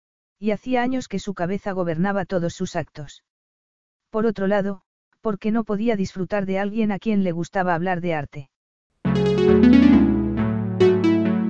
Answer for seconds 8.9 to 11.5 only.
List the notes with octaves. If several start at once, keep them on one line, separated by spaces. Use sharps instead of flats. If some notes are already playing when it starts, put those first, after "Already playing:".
D2 C#3 F#3 A3
G#4
G#4
F#4
E2 B2 F#3 A3
B3
C#4
D4
C#2 B2 G#3 E4
A2 F#3 A3
G#2 F#3 A3 F#4
E4
F#3 A3